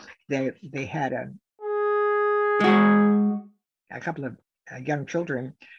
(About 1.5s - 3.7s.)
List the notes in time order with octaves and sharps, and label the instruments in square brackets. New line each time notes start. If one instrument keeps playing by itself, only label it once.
[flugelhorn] G#4
[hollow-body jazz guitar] G#3 F#4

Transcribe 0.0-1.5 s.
they they had a,